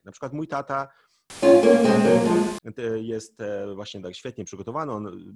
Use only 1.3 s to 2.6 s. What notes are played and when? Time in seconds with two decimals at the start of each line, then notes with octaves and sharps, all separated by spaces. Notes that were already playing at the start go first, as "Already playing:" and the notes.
1.42 C#4 F4
1.63 A#3 C#4
1.84 G#3 C4
2.05 F#3 A#3
2.25 F3 G#3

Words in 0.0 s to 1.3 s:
Na przykład mój tata